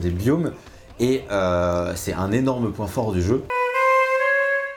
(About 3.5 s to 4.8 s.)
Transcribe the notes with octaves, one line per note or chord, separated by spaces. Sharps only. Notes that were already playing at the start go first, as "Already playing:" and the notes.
Already playing: B4
C5
C#5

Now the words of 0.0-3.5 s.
des biomes et euh, c'est un énorme point fort du jeu.